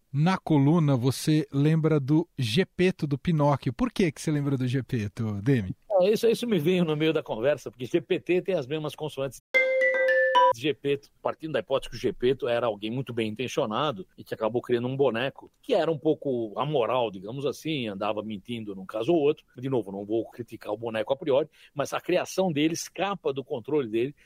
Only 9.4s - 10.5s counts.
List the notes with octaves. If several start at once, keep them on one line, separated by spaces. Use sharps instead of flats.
C5 C7
B6
C5
A6
C5 B5